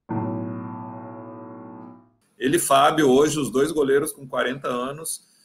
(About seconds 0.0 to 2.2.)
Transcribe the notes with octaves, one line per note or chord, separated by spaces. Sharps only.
B1 A2